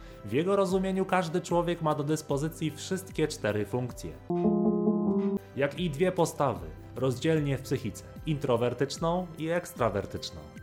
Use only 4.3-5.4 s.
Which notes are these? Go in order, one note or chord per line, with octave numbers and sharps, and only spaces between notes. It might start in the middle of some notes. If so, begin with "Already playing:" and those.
Already playing: F3
G#3
G#3
G#3
G3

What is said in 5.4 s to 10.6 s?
jak i dwie postawy, rozdzielnie w psychice introwertyczną i ekstrawertyczną.